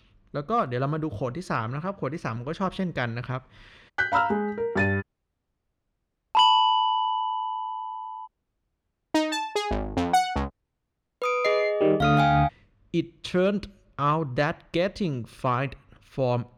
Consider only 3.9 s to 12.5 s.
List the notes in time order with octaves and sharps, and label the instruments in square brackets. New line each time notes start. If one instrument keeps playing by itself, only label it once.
[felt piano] F#6 G6 B6
F5 A#5 B5 E6 F6
G#3
A#4
G2 A6 D#7
[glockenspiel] A5 B5 F#7
[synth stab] D#4
A5
G#4
G#1
F2
F#5
C#2
[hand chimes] B4 D#6 D7
[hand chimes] G#4 D#5 [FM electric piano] C7
[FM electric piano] D#3 G3
[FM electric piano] D2 D3 D#6 [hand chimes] F5 F6
[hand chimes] F5 G5 G#5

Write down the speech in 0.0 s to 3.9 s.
แล้วก็เดี๋ยวเรามาดูโคดที่ 3 นะครับโคดที่3ผมก็ชอบเช่นกันนะครับ